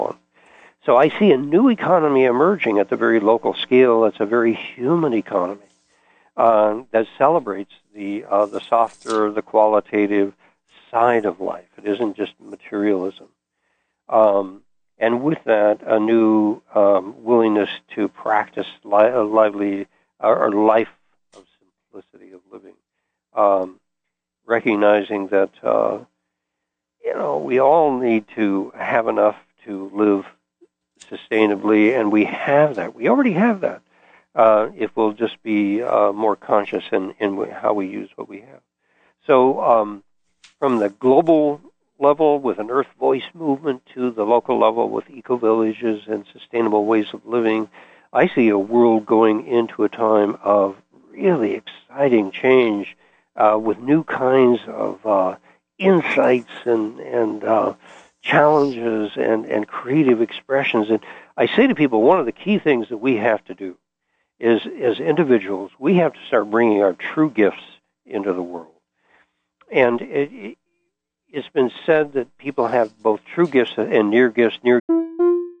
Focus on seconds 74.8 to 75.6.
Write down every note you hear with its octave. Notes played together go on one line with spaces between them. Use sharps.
E4
F4